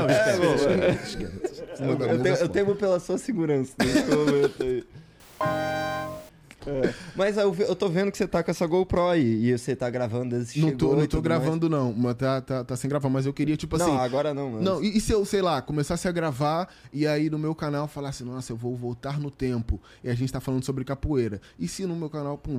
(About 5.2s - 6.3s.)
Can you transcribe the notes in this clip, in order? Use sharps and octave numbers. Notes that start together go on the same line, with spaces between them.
F1 G#3 D#4 D#5 G5 C6